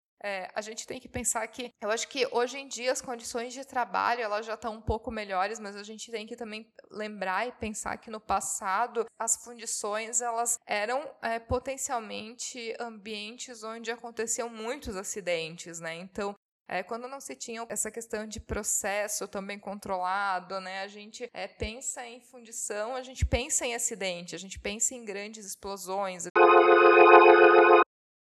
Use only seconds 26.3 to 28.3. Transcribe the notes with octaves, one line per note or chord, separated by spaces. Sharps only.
F4 G#4 A4 C5 F#5 D#6